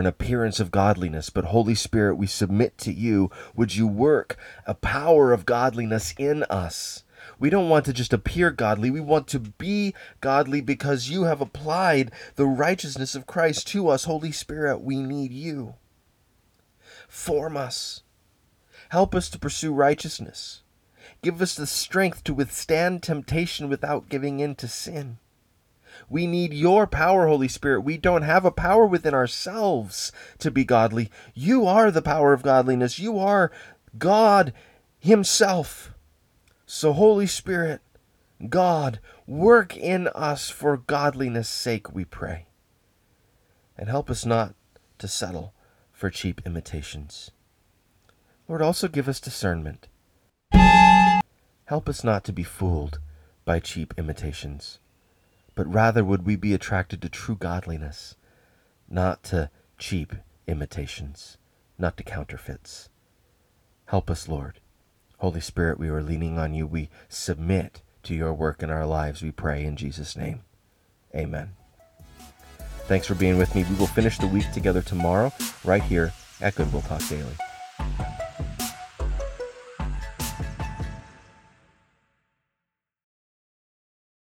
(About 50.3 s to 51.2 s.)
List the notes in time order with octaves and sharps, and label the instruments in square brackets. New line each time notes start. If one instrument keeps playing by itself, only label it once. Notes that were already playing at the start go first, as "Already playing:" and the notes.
[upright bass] F#3 [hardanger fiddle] G#4 A5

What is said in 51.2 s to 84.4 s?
Help us not to be fooled by cheap imitations, but rather would we be attracted to true godliness, not to cheap imitations, not to counterfeits. Help us, Lord Holy Spirit, we are leaning on you. We submit to your work in our lives. We pray in Jesus' name. Amen. Thanks for being with me. We will finish the week together tomorrow, right here at Goodwill Talk Daily.